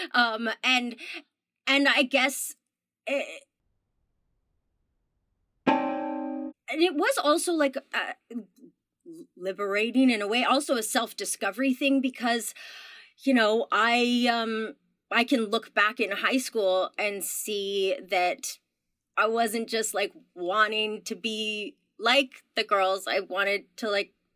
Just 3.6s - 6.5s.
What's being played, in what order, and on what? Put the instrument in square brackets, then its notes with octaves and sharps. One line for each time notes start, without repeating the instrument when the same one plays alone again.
[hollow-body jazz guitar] C4 D#4 C#5 D5 G#5 A5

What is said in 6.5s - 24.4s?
and it was also like, uh, liberating in a way, also a self discovery thing because, you know, I, um, I can look back in high school and see that I wasn't just like wanting to be like the girls. I wanted to like